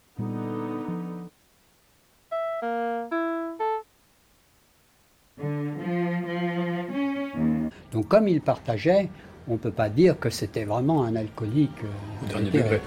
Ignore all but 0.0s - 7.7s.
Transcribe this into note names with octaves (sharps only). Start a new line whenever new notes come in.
A#2 D3 G3 B3 D#4
F3
E5
A#3
E4
A4
D3
F3
F3
C#4
D#2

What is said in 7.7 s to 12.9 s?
Donc comme il partageait, on ne peut pas dire que c'était vraiment un alcoolique. euh, Au dernier degré.